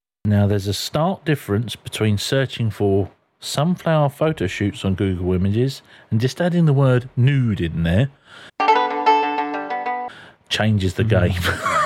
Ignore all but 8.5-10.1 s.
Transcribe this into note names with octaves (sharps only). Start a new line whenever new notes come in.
D3 G4
A4
B3 B4
D3
D3 A4
D3
D3
G3
B3
B3